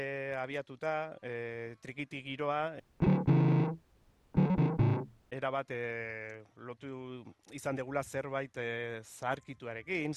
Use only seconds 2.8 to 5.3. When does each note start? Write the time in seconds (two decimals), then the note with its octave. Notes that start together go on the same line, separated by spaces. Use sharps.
3.02 E3
3.06 D3 F#3
3.27 C#3 E3
4.37 D3 F#3
4.50 F#3
4.57 C#3 E3
4.79 A2 C#3